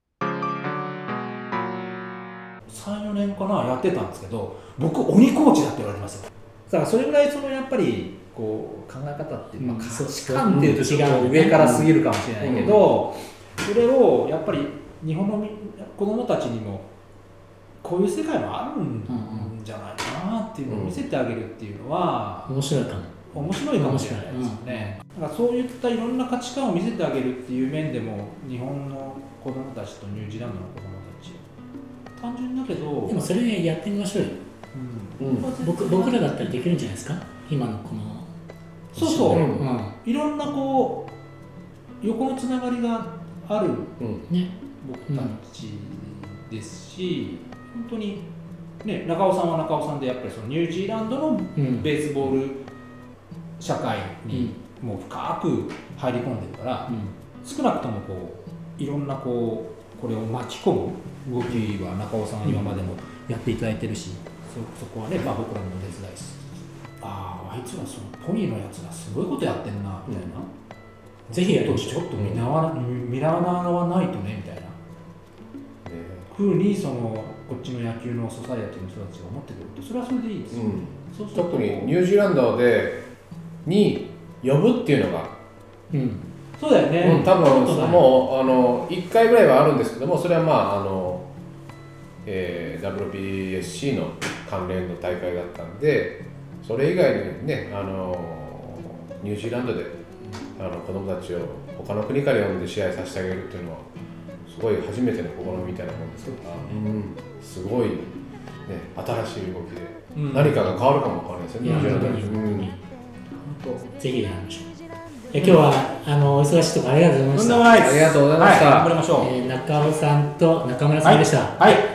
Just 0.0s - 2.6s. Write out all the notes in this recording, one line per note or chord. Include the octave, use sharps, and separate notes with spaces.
C#3 F3 G#3 D6
D6
D3 F#3
B2 G#3
A#2 F#3 B5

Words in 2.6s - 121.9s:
34年かなやってたんですけど僕鬼コーチだって言われてますよ だからそれぐらいそのやっぱりこう考え方っていう、まあ、うん価値観っていうとちょっと違うね上から過ぎるかもしれないけど、それをやっぱり日本のみ子供たちにもこういう世界もあるんじゃないかなっていうのを見せてあげるっていうのは面白いかも。面白いかもしれないですよね、だからそういったいろんな価値観を見せてあげるっていう面でも日本の子供たちとニュージーランドの子供たち単純だけどでもそれやってみましょうようん。うん僕僕らだったらできるんじゃないですか？今のこの。そうそう、うん。うん。いろんなこう横のつながりがあるうん。ね。僕たちですし、本当にね中尾さんは中尾さんでやっぱりそのニュージーランドのうん。ベースボール社会にもう深く入り込んでるから、うん。少なくともこういろんなこうこれを巻き込む動きは中尾さんは今までもやっていただいてるし、そそこはね、まあ、僕らもお手伝いし。あああいつらそのポニーのやつがすごいことやってんなみたいな、ぜひやりましょう。ちょっと見習わ見習わないとねみたいな。ね。ふうにそのこっちの野球のソサイエティの人たちが思ってくるとそれはそれでいいです。よ、うん。そう特にニュージーランドでに呼ぶっていうのが、うん。そうだよね、うん、多分ね。もうあの1回ぐらいはあるんですけどもそれはまああの、えー WBSC の 関連の大会だったんでそれ以外にねあのニュージーランドであの子供たちを他の国から呼んで試合させてあげるっていうのはすごい初めての試みみたいなもんですから、うん、すごい、ね、新しい動きで、うん。何かが変わるかもわからないですよね、ニュージー本ランドに。当に。本当に本ぜひやりましょう。え今日はあのお忙しいところありがとうございました。ありがとうございました。はい、頑張りましょう、えー中尾さんと中村さんでした、はい、